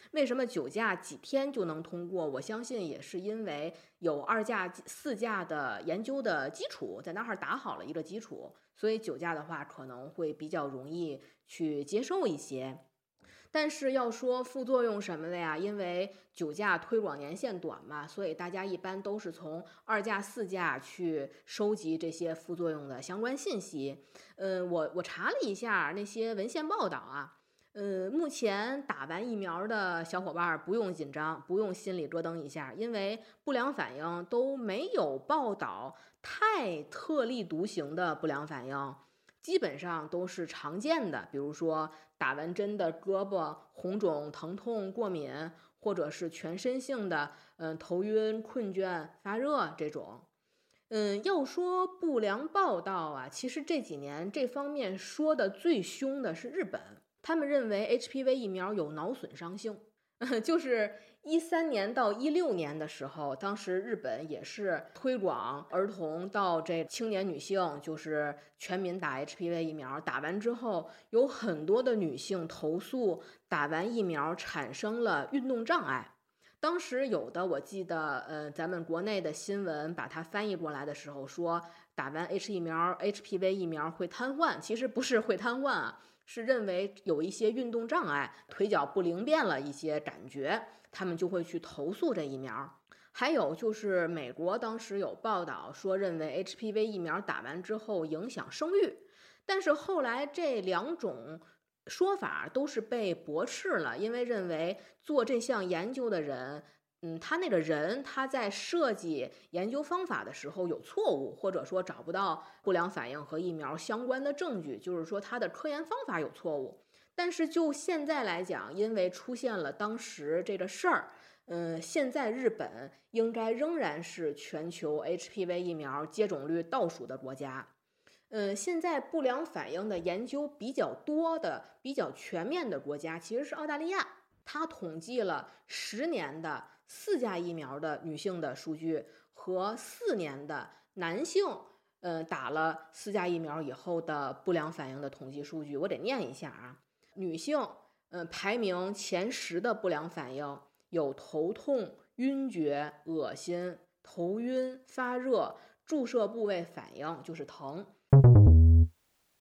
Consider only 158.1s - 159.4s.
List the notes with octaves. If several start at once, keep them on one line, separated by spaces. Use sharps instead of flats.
C#3
B2
G#2
E2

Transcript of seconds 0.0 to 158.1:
为什么九价几天就能通过？我相信也是因为有二价、四价的研究的基础，在那儿打好了一个基础，所以九价的话可能会比较容易去接受一些。但是要说副作用什么的呀，因为九价推广年限短嘛，所以大家一般都是从二价、四价去收集这些副作用的相关信息。嗯，我我查了一下那些文献报道啊，呃，目前打完疫苗的小伙伴不用紧张，不用心里咯噔一下，因为不良反应都没有报道太特立独行的不良反应。基本上都是常见的，比如说打完针的胳膊红肿、疼痛、过敏，或者是全身性的，嗯，头晕、困倦、发热这种。嗯，要说不良报道啊，其实这几年这方面说的最凶的是日本，他们认为 HPV 疫苗有脑损伤性。就是一三年到一六年的时候，当时日本也是推广儿童到这青年女性，就是全民打 HPV 疫苗。打完之后，有很多的女性投诉打完疫苗产生了运动障碍。当时有的我记得，呃，咱们国内的新闻把它翻译过来的时候说，打完 H 疫苗 HPV 疫苗会瘫痪，其实不是会瘫痪啊。是认为有一些运动障碍，腿脚不灵便了一些感觉，他们就会去投诉这疫苗。还有就是美国当时有报道说，认为 HPV 疫苗打完之后影响生育，但是后来这两种说法都是被驳斥了，因为认为做这项研究的人。嗯，他那个人他在设计研究方法的时候有错误，或者说找不到不良反应和疫苗相关的证据，就是说他的科研方法有错误。但是就现在来讲，因为出现了当时这个事儿，嗯，现在日本应该仍然是全球 HPV 疫苗接种率倒数的国家。嗯，现在不良反应的研究比较多的、比较全面的国家其实是澳大利亚。他统计了十年的四价疫苗的女性的数据和四年的男性，呃，打了四价疫苗以后的不良反应的统计数据，我得念一下啊。女性，嗯，排名前十的不良反应有头痛、晕厥、恶心、头晕、发热、注射部位反应就是疼，